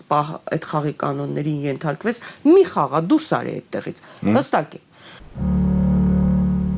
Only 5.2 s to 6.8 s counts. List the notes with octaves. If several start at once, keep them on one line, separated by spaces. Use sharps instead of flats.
D2 F#3